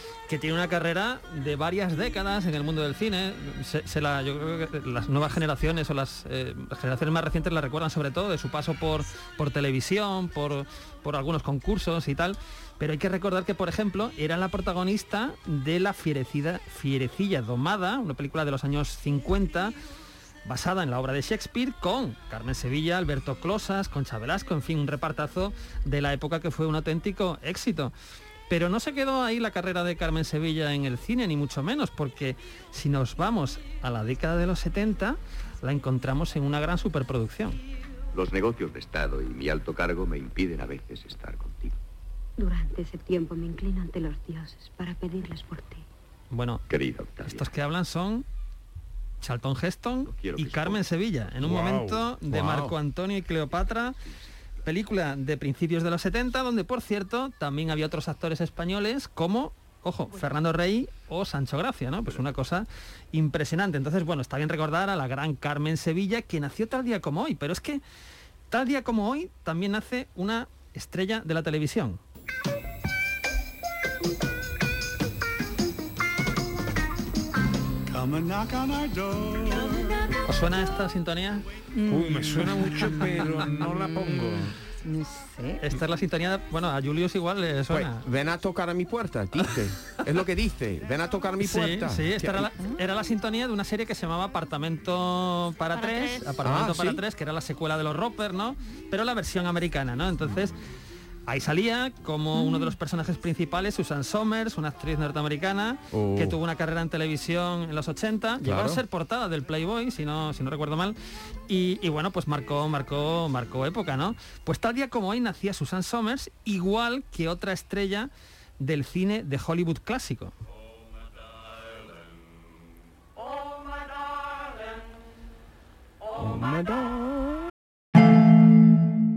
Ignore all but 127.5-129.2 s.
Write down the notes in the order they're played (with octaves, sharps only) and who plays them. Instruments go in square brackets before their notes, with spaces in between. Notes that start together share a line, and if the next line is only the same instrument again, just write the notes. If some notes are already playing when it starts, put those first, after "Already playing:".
[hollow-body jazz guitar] E3 A3 F5